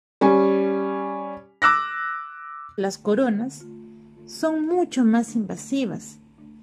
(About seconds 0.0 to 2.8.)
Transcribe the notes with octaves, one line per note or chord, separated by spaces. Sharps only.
G3 C#4 G#5
D6 E6 F#6 A#6